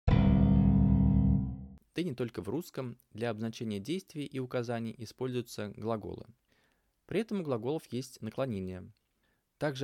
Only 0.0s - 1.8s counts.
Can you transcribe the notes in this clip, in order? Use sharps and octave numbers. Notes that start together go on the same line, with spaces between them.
D1 C2